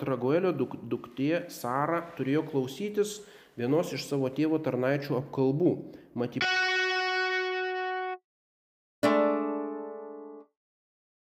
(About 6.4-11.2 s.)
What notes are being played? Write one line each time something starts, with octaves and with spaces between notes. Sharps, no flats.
F#4 F#5
G#3 A3 D4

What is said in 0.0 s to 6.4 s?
Raguelio duk, duktė Sara turėjo klausytis vienos iš savo tėvo tarnaičių apkalbų. Mati